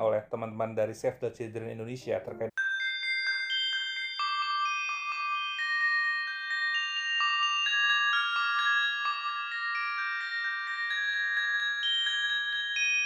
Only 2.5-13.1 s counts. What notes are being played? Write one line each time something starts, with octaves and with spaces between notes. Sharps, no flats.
G6
C7
C7
G6
G7
G6
C7
D6
D6
D#7
D6
D6
G7
A#6
A#6
A#6
G6
A#6
F7
F7
D6
F7
G#6
G#6
F6
D6
G#6
G#6
D6
G#6
A#6
D7
G6
A#6
G6
A#6
G#6
G#6
G#6
G#6
G7
G#6
G#6
G#6
D#7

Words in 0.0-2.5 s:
oleh teman-teman dari Save the Children Indonesia terkait